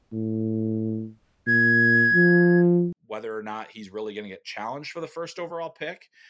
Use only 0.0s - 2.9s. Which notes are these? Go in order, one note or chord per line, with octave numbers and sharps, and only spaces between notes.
A2
A#2 G#6
F3